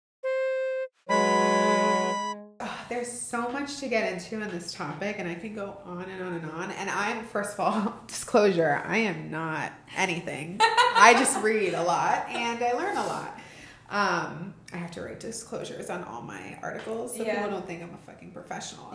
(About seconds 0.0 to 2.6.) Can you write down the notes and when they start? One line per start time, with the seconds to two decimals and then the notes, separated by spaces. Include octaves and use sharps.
0.23 C5
1.09 F#3 G#3 B4 C#5 B5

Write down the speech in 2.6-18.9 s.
Oh, there's so much to get into in this topic, and I can go on and on and on. And I'm first of all, disclosure: I am not anything. I just read a lot and I learn a lot. Um, I have to write disclosures on all my articles so Yeah. people don't think I'm a fucking professional.